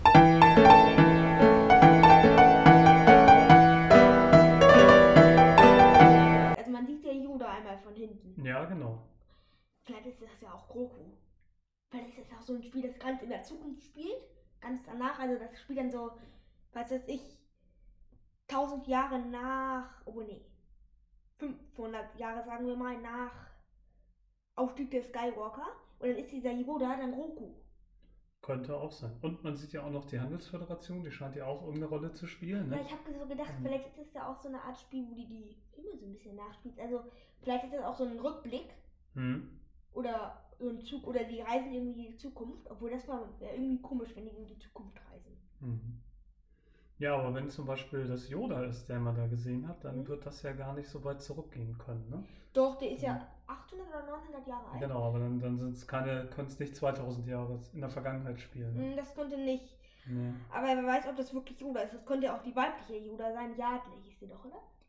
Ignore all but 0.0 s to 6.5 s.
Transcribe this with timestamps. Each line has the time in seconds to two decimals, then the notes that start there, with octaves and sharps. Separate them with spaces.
0.05 A5
0.15 E3 G5
0.42 A5
0.56 A3 C#4
0.65 G5
0.70 A5
0.98 E3
1.39 A3 C#4
1.70 F#5
1.82 E3 G5
2.03 A5
2.10 G5
2.23 A3 C#4
2.38 F#5
2.66 E3 F#5
2.86 G5
3.07 A3 C#4 F#5
3.28 G5
3.50 E3 F#5
3.90 G3 B3 E5
4.33 E3 E5
4.61 C#5
4.69 D5
4.74 G3 B3 C#5
4.89 D5
5.16 E3 E5
5.37 G5
5.58 G3 B3 A5
5.79 G5
5.94 G5
6.00 E3 F#5